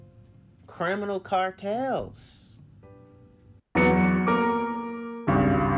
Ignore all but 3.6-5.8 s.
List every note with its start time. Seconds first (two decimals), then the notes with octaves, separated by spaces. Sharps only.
3.75 E2 F#3 B3 C#7
4.27 A#3 A#4 D6
5.27 G#1 C#2 G2